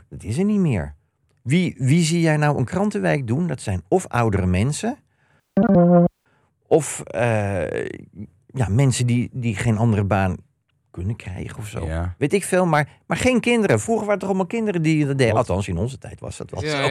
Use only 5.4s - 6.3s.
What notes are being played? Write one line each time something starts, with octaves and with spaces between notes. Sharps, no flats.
G3
A#3
G3
F3